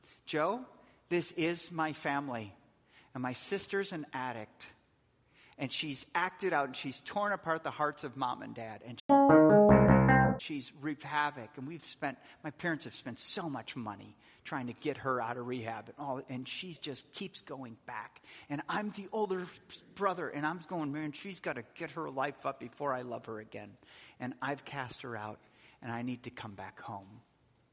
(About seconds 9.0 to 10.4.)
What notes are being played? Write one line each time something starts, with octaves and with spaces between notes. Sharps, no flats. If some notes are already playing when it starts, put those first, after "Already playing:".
C#4
D#3
G#3
C2
C2
C4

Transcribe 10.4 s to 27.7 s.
she's wreaked havoc and we've spent my parents have spent so much money trying to get her out of rehab and all and she just keeps going back and i'm the older brother and i'm going man she's got to get her life up before i love her again and i've cast her out and I need to come back home.